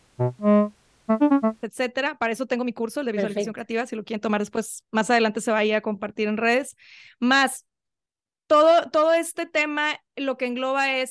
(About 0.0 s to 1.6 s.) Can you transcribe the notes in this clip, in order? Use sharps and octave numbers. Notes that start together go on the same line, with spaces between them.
B2
G#3
A3
D4
C#4
A3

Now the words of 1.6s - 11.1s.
etcétera. Para eso tengo mi curso, el de visualización creativa. Si lo quieren tomar después, más adelante se va a, a compartir en redes. Más, todo, todo este tema lo que engloba es